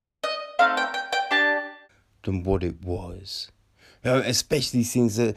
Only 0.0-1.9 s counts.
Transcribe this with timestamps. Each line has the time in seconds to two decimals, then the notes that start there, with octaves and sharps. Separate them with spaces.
0.23 D#5
0.59 A3 C4 D#4 F5
0.77 G5
0.94 G5
1.12 G5
1.31 D4 G4 A5